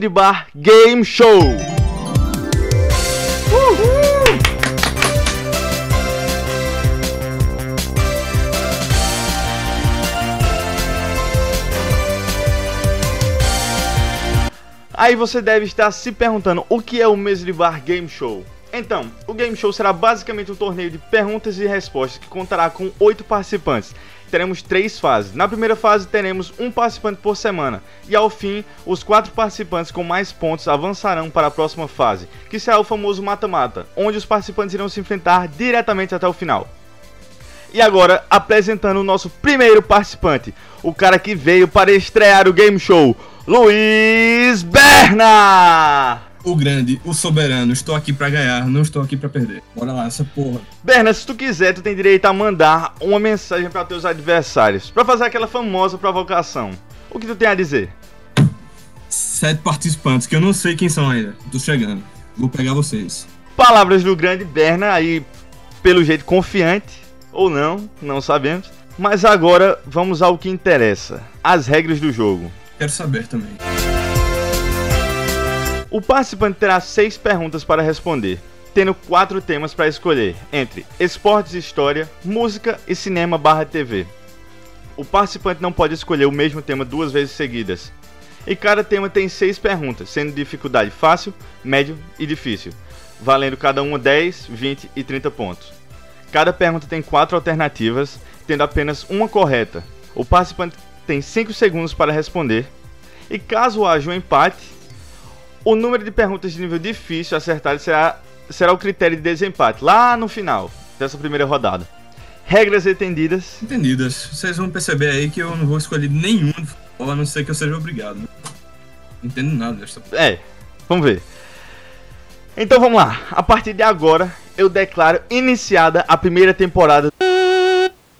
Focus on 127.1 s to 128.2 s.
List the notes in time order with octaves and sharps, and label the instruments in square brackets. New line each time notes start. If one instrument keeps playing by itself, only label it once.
[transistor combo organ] F#4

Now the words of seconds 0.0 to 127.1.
de Bar Game Show. Uhul! Aí você deve estar se perguntando o que é o Mesa de Bar Game Show. Então, o Game Show será basicamente um torneio de perguntas e respostas que contará com oito participantes. Teremos três fases. Na primeira fase teremos um participante por semana e ao fim, os quatro participantes com mais pontos avançarão para a próxima fase, que será o famoso mata-mata, onde os participantes irão se enfrentar diretamente até o final. E agora, apresentando o nosso primeiro participante, o cara que veio para estrear o Game Show, Luiz Berna! O grande, o soberano, estou aqui para ganhar, não estou aqui para perder. Bora lá, essa porra. Berna, se tu quiser, tu tem direito a mandar uma mensagem para teus adversários, para fazer aquela famosa provocação. O que tu tem a dizer? Sete participantes que eu não sei quem são ainda. Tô chegando. Vou pegar vocês. Palavras do grande Berna, aí pelo jeito confiante ou não, não sabemos. Mas agora vamos ao que interessa: as regras do jogo. Quero saber também. O participante terá seis perguntas para responder, tendo quatro temas para escolher, entre esportes e história, música e cinema barra TV. O participante não pode escolher o mesmo tema duas vezes seguidas. E cada tema tem seis perguntas, sendo dificuldade fácil, médio e difícil, valendo cada uma 10, 20 e 30 pontos. Cada pergunta tem quatro alternativas, tendo apenas uma correta. O participante tem 5 segundos para responder. E caso haja um empate, o número de perguntas de nível difícil acertado será, será o critério de desempate, lá no final dessa primeira rodada. Regras entendidas? Entendidas. Vocês vão perceber aí que eu não vou escolher nenhum a não ser que eu seja obrigado. Não entendo nada dessa. É, vamos ver. Então vamos lá. A partir de agora, eu declaro iniciada a primeira temporada